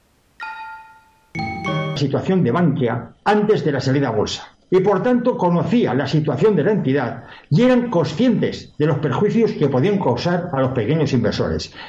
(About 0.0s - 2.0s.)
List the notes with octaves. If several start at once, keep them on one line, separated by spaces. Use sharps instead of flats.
A5 F6 A#6
F#2 A2 E3 G5 C#7
D#3 G3 C#5 C#6 C#7